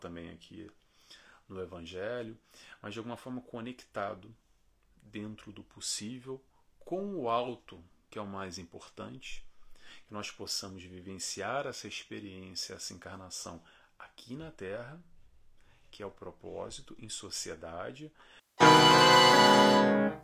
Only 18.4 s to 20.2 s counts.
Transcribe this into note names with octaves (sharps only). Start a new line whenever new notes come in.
C2 B2 D#3 B5 F6 F#6
C5
G#3 C#4